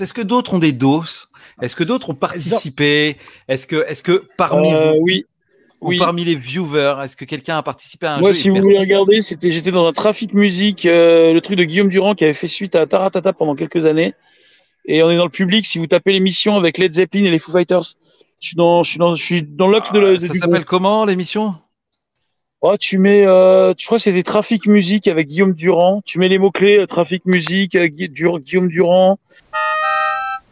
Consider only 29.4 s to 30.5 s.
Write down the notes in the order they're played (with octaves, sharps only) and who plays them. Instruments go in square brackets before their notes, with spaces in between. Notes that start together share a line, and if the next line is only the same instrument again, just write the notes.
[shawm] D#5 [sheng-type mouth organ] A5 F6
[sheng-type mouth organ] G5 E6